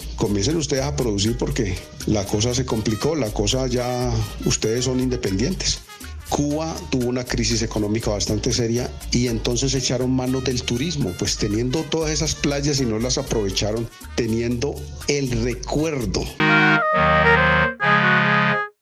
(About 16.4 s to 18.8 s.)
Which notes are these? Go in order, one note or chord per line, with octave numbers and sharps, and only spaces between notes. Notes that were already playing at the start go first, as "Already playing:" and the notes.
Already playing: D#3 G#3 D#4 F#4 A#4
F5
F#5
F5
D#5
D#2 D#3 F#3
A#4
C5
C#3 F3 G#3 G#4
F#4
G#4
G#4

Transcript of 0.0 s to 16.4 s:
Comiencen ustedes a producir porque la cosa se complicó, la cosa ya, ustedes son independientes. Cuba tuvo una crisis económica bastante seria y entonces echaron mano del turismo, pues teniendo todas esas playas y no las aprovecharon, teniendo el recuerdo